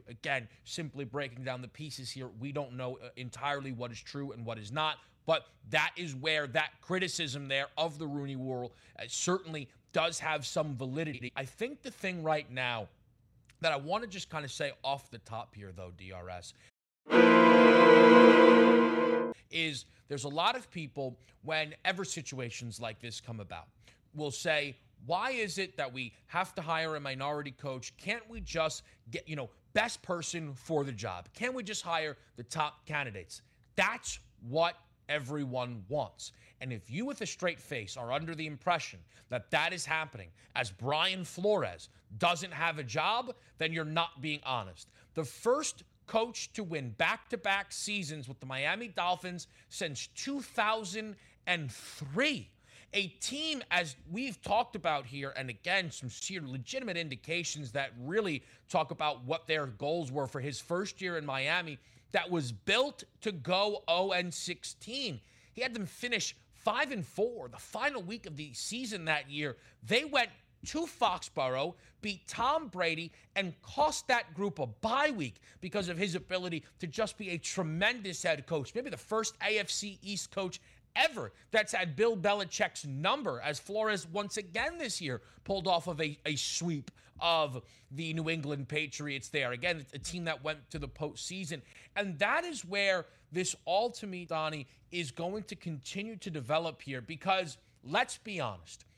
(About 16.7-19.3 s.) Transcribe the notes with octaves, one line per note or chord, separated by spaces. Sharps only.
D#3 F3 A#3 E4 B4 C6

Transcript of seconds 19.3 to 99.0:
is there's a lot of people, whenever situations like this come about, will say, why is it that we have to hire a minority coach? Can't we just get, you know, best person for the job? Can we just hire the top candidates? That's what everyone wants. And if you, with a straight face, are under the impression that that is happening as Brian Flores doesn't have a job, then you're not being honest. The first coach to win back to back seasons with the Miami Dolphins since 2003 a team as we've talked about here and again some legitimate indications that really talk about what their goals were for his first year in Miami that was built to go 0 and 16 he had them finish 5 and 4 the final week of the season that year they went to Foxborough, beat Tom Brady, and cost that group a bye week because of his ability to just be a tremendous head coach. Maybe the first AFC East coach ever that's had Bill Belichick's number, as Flores once again this year pulled off of a, a sweep of the New England Patriots there. Again, a team that went to the postseason. And that is where this all to me, Donnie, is going to continue to develop here because let's be honest.